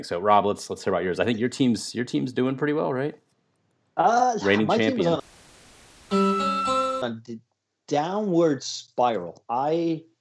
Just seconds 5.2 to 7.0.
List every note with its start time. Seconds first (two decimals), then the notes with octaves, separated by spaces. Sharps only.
6.11 G3 E6
6.40 C#4
6.65 C4 A5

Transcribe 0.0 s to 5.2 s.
So Rob, let's let's hear about yours. I think your team's your team's doing pretty well, right? Uh, Reigning my team was champion.